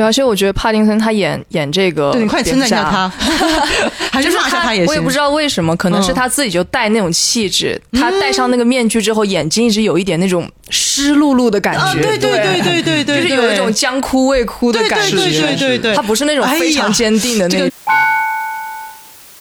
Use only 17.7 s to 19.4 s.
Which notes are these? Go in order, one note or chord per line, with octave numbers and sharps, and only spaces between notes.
G#5 A5 C6 F#6 C#7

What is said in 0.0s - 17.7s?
而且我觉得帕丁森他演演这个，对，你快称赞一下他，还就是是骂一下他，也行。我也不知道为什么，可能是嗯。他自己就带那种气质，他戴上那个面具之后，眼睛一直有一点那种湿漉漉的感啊，觉，对对对对对对，就是有一种将哭未哭的感觉，对对对对。对，他不是那种非常坚定的那种。